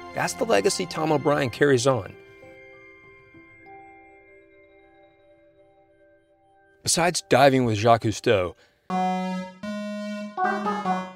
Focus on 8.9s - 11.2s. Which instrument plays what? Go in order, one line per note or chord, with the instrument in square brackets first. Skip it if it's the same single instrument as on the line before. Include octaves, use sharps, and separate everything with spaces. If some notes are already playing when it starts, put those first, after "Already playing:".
Already playing: [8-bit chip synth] F#3 [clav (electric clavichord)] F#4
[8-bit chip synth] G#3
[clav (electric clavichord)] F#4
[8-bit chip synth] G#3 [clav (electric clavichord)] G4
[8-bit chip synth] G3 [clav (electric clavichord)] G#4
[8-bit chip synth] F#3 [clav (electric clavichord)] F#4